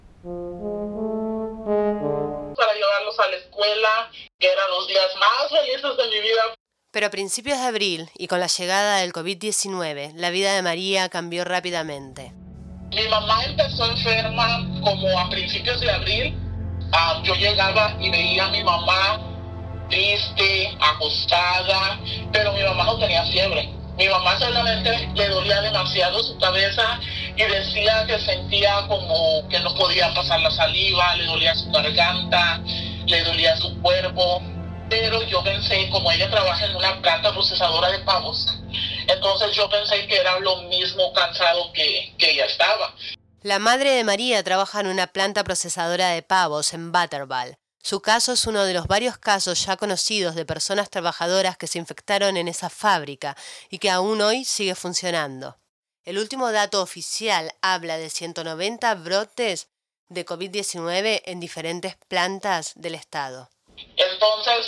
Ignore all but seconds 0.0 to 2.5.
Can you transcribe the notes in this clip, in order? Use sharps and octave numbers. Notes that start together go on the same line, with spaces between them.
F3
G#3
A3
G#3
D3